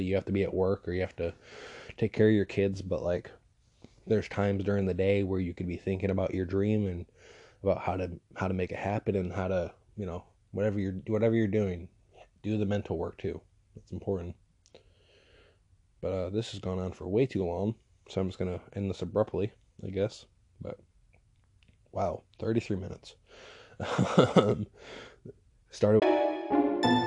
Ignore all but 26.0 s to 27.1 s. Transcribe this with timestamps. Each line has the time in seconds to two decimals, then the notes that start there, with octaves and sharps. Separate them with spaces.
26.02 D#4 E4 F#4 D5 G#5
26.50 G#3 C#4 D4 F4
26.83 A#2 F3 B3 A5 A6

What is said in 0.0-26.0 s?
you have to be at work or you have to take care of your kids, but like there's times during the day where you could be thinking about your dream and about how to how to make it happen and how to you know whatever you're whatever you're doing, do the mental work too. It's important. But uh, this has gone on for way too long, so I'm just gonna end this abruptly, I guess. But wow, 33 minutes. Started